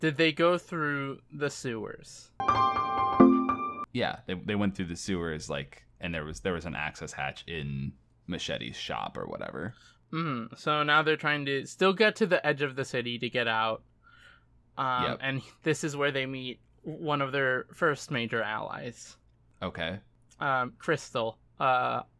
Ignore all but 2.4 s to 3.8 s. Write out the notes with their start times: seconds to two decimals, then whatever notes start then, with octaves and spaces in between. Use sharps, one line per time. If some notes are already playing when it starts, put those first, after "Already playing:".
Already playing: G5 C6
2.48 D6
2.55 C6
2.76 D6
2.98 C6
3.13 C6
3.20 A3 C4 F4 D6
3.49 D6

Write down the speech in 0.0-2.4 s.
Did they go through the sewers?